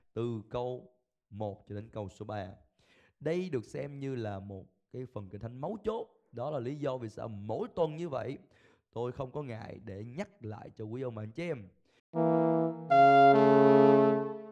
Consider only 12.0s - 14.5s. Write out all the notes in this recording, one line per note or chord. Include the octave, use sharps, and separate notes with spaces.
E3 A#3
C#3 F5
A3